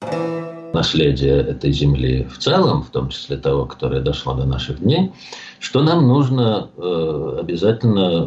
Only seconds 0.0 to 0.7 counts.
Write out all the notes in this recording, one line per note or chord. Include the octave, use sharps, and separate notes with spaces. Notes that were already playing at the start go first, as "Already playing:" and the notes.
G#2
E2
E3